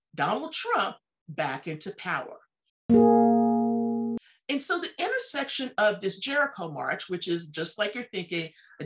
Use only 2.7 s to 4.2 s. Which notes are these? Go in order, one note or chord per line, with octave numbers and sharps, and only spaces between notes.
A#3 G#4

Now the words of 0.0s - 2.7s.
Donald Trump, back into power.